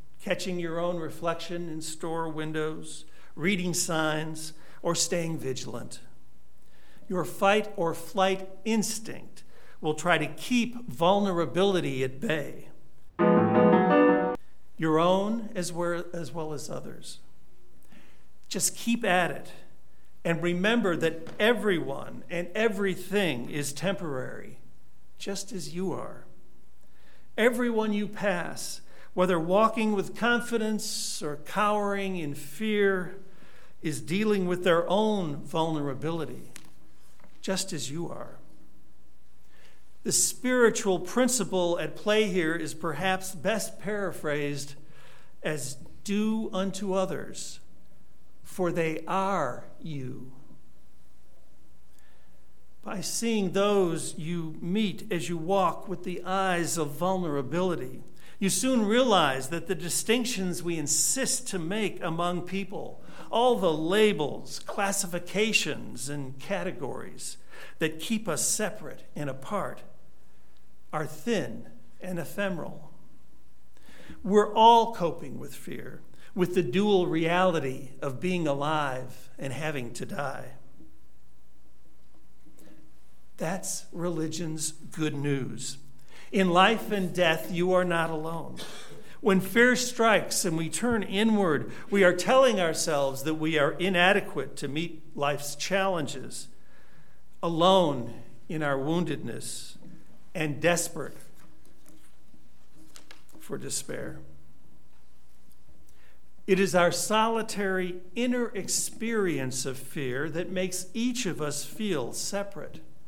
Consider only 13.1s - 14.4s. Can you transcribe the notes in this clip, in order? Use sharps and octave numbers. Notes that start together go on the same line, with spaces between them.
F3 G#3 B3
A2
F3 G#3 B3
F#3
B3 D4
F#3